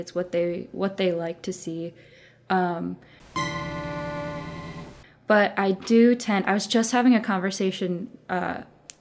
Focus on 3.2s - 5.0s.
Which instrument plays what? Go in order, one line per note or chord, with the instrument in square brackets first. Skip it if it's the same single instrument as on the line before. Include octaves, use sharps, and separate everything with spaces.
[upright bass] C2 A#2 [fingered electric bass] F2 D3 E3 [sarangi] D4 [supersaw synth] C6 B6